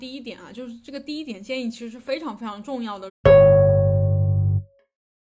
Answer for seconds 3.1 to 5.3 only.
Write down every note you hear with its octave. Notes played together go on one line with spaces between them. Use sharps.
G1 A2 C#5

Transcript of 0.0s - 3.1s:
第一点啊，就是这个第一点建议其实是非常非常重要的。